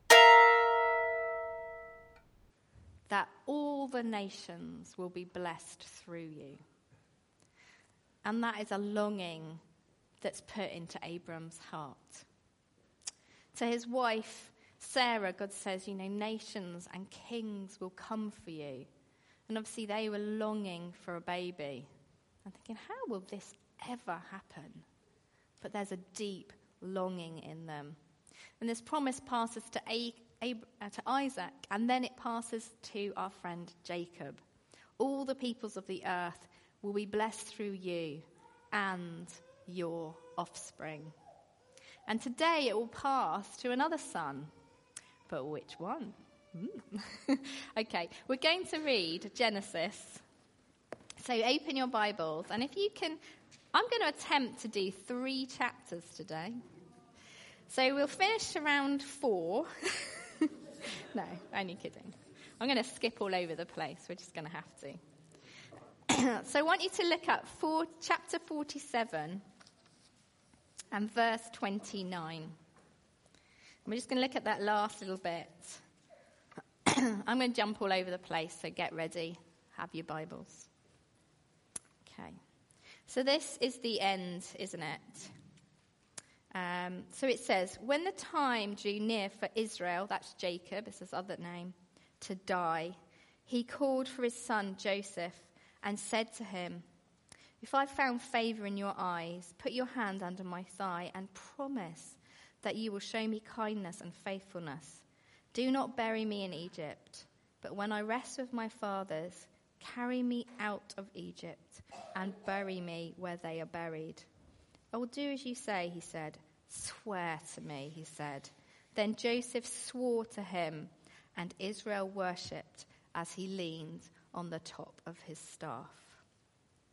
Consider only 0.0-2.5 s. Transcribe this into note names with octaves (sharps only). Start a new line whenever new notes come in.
A#4 E5 F5